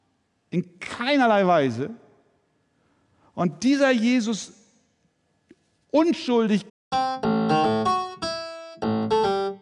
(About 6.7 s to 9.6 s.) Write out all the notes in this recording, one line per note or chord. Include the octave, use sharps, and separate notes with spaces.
C4
A1
D#3
A2
F#4
E4
A1
A3
G3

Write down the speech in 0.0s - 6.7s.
in keinerlei Weise. Und dieser Jesus unschuldig